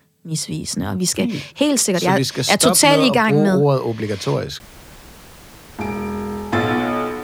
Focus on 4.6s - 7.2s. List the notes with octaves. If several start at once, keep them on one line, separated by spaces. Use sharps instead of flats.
E1 D7
B1 B3 F4 E6 A6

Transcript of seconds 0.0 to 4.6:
misvisende, og vi skal helt sikkert. Så jeg vi skal er stoppe totalt i gang med, ordet obligatorisk.